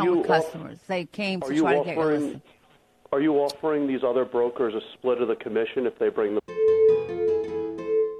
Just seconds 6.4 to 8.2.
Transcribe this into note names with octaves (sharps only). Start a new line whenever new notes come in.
A4 C5
A4 C5
E2 B2 B3 G#4 B4
F4 A4
E4 G#4
A4
E2 B2 B3 E4 G#4
A4 C5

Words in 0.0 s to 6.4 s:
come with you customers. They came to you try to get your listing. Are you offering these other brokers a split of the commission if they bring the